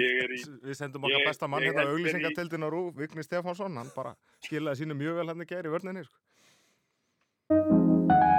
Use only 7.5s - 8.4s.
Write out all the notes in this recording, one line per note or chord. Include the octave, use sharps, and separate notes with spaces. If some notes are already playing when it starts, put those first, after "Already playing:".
Already playing: F#2 D#4 D#5
F3 G#3 C4
D#2 F#5
G#5